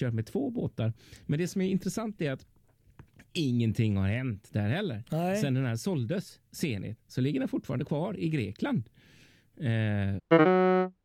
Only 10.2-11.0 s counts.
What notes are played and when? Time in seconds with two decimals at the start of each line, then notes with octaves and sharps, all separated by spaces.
10.31 E3
10.38 D#3
10.45 F#3